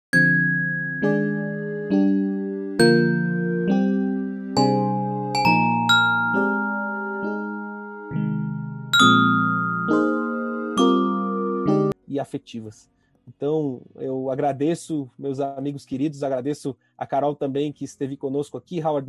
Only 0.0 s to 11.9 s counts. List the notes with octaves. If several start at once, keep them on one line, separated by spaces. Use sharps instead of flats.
D3 F3 C4 G#6
D#3 G#3 D4 G#4 D5
G3 D4 G4
D3 F3 A#3 F4 A#4 G6
G3 C4 G4
C3 G3 D4 G#4 C5 G#5
G#5
A#2 F3 A#3 D#4 A#5
F6
G#3 C4 G4 D5
G#3 D#4 G#4
C3 D#3 G#3
F6
A#2 F3 G#3 C4 D#6
A#3 D#4 G#4 C5
G3 C4 F4 A#4 D6
D3 G#3 D#4 G4 D5